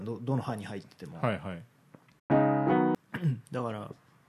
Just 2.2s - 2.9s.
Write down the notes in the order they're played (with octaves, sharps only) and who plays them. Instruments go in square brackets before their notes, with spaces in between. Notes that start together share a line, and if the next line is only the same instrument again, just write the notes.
[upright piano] C#3 G#3 D#4
D#3 F#3 B3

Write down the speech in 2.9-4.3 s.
だから